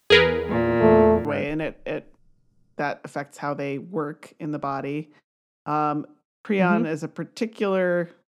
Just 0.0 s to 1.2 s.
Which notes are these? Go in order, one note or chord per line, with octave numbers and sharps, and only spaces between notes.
E2 G#4 A#4 B4
A#2
E2 A3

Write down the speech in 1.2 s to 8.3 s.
way, Right. and it it that affects how they work in the body. Um, prion Mm-hmm. is a particular